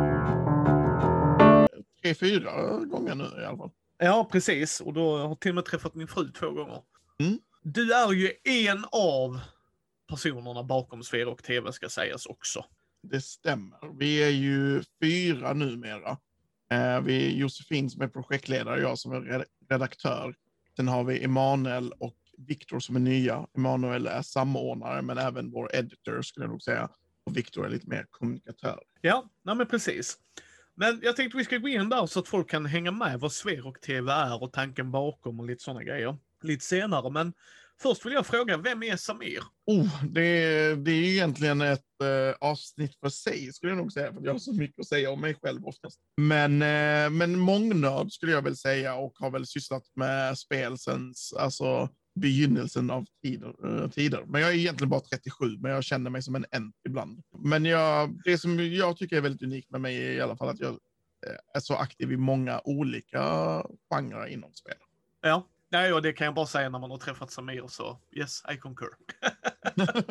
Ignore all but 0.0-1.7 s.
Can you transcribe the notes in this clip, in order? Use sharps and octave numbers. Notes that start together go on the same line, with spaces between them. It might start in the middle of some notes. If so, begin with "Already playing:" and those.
Already playing: D2
E1
E1
D3
D2
E1
E1
D3
D2 A3 D4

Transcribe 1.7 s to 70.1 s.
Tre, fyra gånger nu i alla fall. Ja, precis. Och då har jag till och med träffat min fru två gånger. Mm. Du är ju en av personerna bakom Sver och TV ska sägas också. Det stämmer. Vi är ju fyra numera. Eh, vi är Josefin som är projektledare, jag som är red- redaktör. Sen har vi Emanuel och Viktor som är nya. Emanuel är samordnare, men även vår editor skulle jag nog säga. Och Viktor är lite mer kommunikatör. Ja, nej men precis. Men jag tänkte vi ska gå in där så att folk kan hänga med vad Sverok TV är och tanken bakom och lite sådana grejer. Lite senare, men först vill jag fråga, vem är Samir? Oh, det, är, det är egentligen ett eh, avsnitt för sig, skulle jag nog säga, för jag har så mycket att säga om mig själv oftast. Men, eh, men mångnörd skulle jag väl säga och har väl sysslat med spel sen alltså, begynnelsen av tider, eh, tider. Men jag är egentligen bara 37, men jag känner mig som en ent ibland. Men jag, det som jag tycker är väldigt unikt med mig är i alla fall att jag eh, är så aktiv i många olika genrer inom spel. Ja, nej, och det kan jag bara säga när man har träffat Samir så yes, I concur.